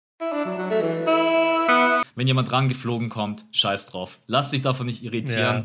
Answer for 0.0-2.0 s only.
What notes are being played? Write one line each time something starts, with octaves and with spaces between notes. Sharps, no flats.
E4
D4
F#3
F#3
A3
E3
E4
B3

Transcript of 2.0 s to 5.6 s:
Wenn jemand rangeflogen kommt, scheiß drauf. Lass dich davon nicht irritieren.